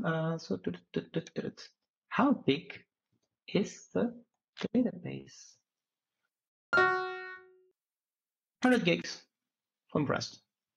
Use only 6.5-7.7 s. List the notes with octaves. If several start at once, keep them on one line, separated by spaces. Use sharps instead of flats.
F#4 F6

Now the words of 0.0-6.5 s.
Uh, so how big is the database?